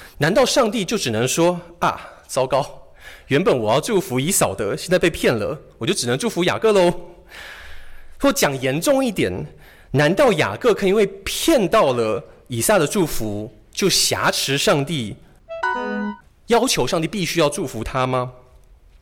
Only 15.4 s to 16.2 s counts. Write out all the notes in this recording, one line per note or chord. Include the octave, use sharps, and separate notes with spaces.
E5
F#4 A#5 B5 F#6
G#3 B3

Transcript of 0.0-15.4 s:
难道上帝就只能说啊，糟糕？原本我要祝福以扫的，现在被骗了，我就只能祝福雅各喽。或讲严重一点，难道雅各可以因为骗到了以撒的祝福，就挟持上帝，